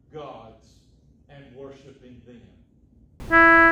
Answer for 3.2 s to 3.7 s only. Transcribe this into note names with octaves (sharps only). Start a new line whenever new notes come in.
E4